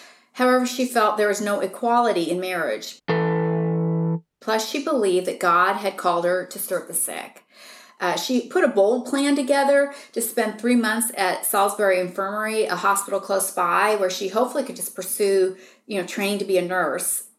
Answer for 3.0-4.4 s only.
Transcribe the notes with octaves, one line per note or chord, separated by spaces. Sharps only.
E3 A4 B4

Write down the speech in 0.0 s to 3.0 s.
However, she felt there was no equality in marriage.